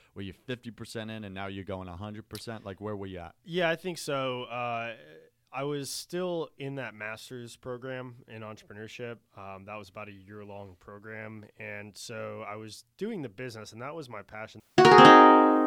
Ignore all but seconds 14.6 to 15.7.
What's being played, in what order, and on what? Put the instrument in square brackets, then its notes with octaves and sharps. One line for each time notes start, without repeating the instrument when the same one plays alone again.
[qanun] F#4
A#4
G#4
C4
D#4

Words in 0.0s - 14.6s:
Were you fifty percent in, and now you're going hundred percent? Like, where were you at? Yeah, I think so. Uh, I was still in that master's program in entrepreneurship. Um, that was about a year long program. And so I was doing the business, and that was my passion.